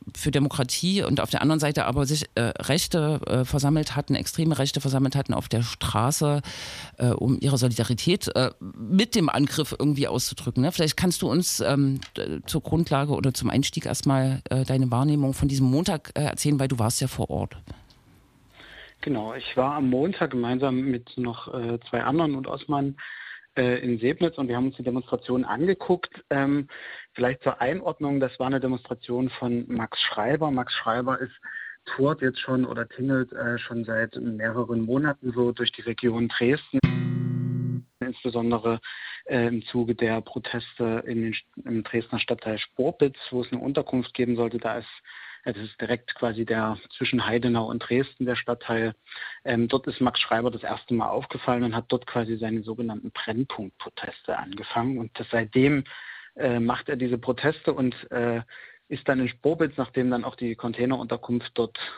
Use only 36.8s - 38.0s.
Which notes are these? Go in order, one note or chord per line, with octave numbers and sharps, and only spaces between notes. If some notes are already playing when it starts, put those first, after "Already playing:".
B2 D#3 F3 F#3